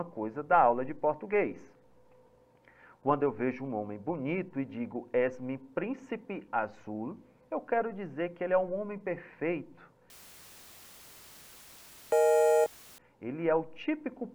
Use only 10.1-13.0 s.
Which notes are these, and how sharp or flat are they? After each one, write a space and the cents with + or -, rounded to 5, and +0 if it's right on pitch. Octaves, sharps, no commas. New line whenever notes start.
A#4 +0 D#5 +0 G#5 +0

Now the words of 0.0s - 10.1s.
coisa da aula de português. Quando eu vejo um homem bonito e digo es mi príncipe azul, eu quero dizer que ele é um homem perfeito.